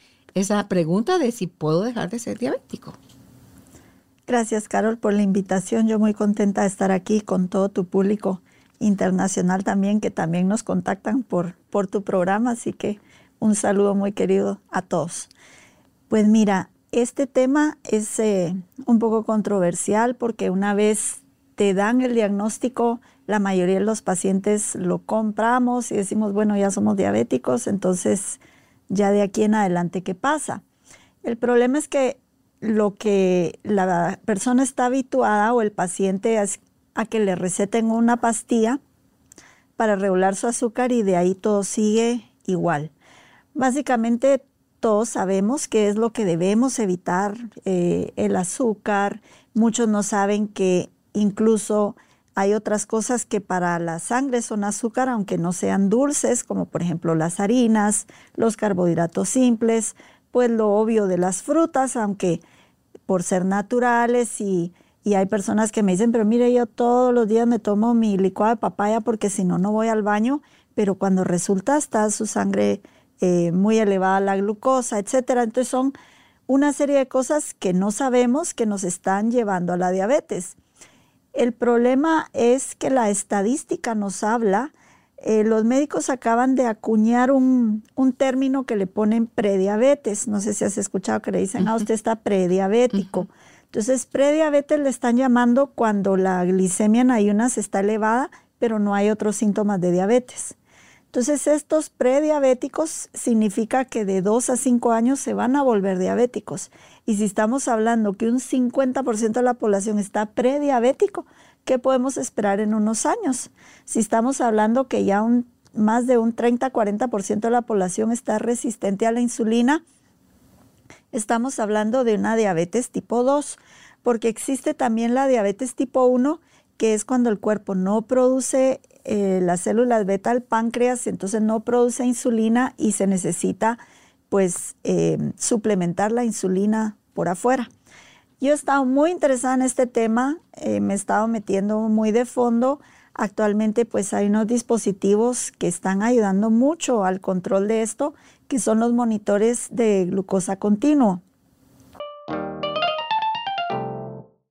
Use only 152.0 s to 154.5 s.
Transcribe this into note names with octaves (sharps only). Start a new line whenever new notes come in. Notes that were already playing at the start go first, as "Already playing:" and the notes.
Already playing: D5
D#2 D#3 G3
D5
D#5
F5
D#5
A#5
A5
A5
A#5
G5
F5
C2 C3 F3 A3 G4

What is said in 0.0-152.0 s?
esa pregunta de si puedo dejar de ser diabético. Gracias, Carol, por la invitación. Yo muy contenta de estar aquí con todo tu público internacional también, que también nos contactan por, por tu programa, así que un saludo muy querido a todos. Pues mira, este tema es eh, un poco controversial porque una vez te dan el diagnóstico, la mayoría de los pacientes lo compramos y decimos, bueno, ya somos diabéticos, entonces ya de aquí en adelante, ¿qué pasa? El problema es que lo que la persona está habituada o el paciente a que le receten una pastilla para regular su azúcar y de ahí todo sigue igual. Básicamente todos sabemos qué es lo que debemos evitar, eh, el azúcar. Muchos no saben que incluso hay otras cosas que para la sangre son azúcar, aunque no sean dulces, como por ejemplo las harinas, los carbohidratos simples, pues lo obvio de las frutas, aunque por ser naturales y y hay personas que me dicen, pero mire, yo todos los días me tomo mi licuado de papaya porque si no, no voy al baño, pero cuando resulta está su sangre eh, muy elevada, la glucosa, etcétera. Entonces son una serie de cosas que no sabemos que nos están llevando a la diabetes. El problema es que la estadística nos habla, eh, los médicos acaban de acuñar un, un, término que le ponen prediabetes. No sé si has escuchado que le dicen, ah, usted está prediabético. Entonces, prediabetes le están llamando cuando la glicemia en ayunas está elevada, pero no hay otros síntomas de diabetes. Entonces, estos prediabéticos significa que de 2 a 5 años se van a volver diabéticos. Y si estamos hablando que un 50% de la población está prediabético, ¿qué podemos esperar en unos años? Si estamos hablando que ya un más de un 30-40% de la población está resistente a la insulina, estamos hablando de una diabetes tipo 2, porque existe también la diabetes tipo 1, que es cuando el cuerpo no produce eh, las células beta al páncreas, entonces no produce insulina y se necesita pues eh, suplementar la insulina por afuera. Yo he estado muy interesada en este tema, eh, me he estado metiendo muy de fondo. Actualmente pues hay unos dispositivos que están ayudando mucho al control de esto, que son los monitores de glucosa continuo.